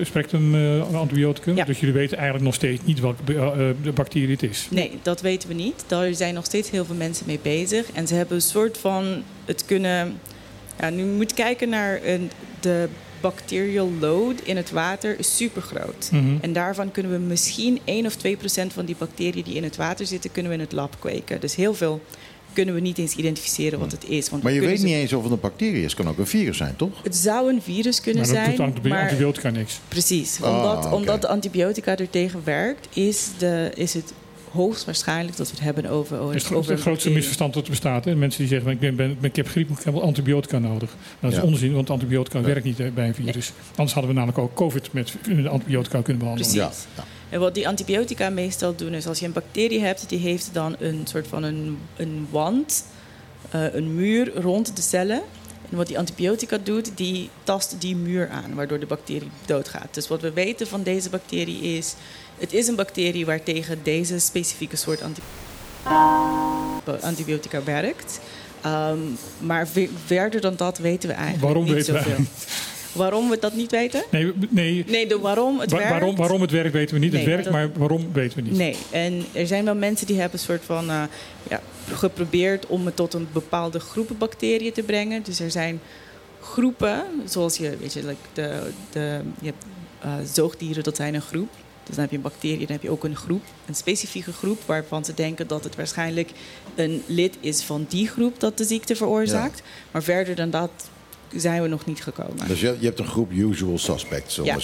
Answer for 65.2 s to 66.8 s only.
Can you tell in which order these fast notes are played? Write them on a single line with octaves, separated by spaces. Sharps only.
C4 D#3 D#4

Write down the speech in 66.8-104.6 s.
antibiotica werkt. Ehm, maar ve- verder dan dat weten we eigenlijk Waarom niet weten we zoveel. Waarom we dat niet weten? Nee, nee, Nee, de waarom het wa- werkt. waarom, waarom het werkt weten we niet. Nee, het werkt, dat- maar waarom weten we niet. Nee, en er zijn wel mensen die hebben een soort van eh, ja, geprobeerd om het tot een bepaalde groepen bacteriën te brengen. Dus er zijn groepen, zoals je, weet je, like de, de, je hebt eh, zoogdieren, dat zijn een groep. Dus dan heb je een bacterie, dan heb je ook een groep, een specifieke groep waarvan ze denken dat het waarschijnlijk een lid is van die groep dat de ziekte veroorzaakt. Maar verder dan dat zijn we nog niet gekomen. Dus je, je hebt een groep usual suspects, zullen we Ja.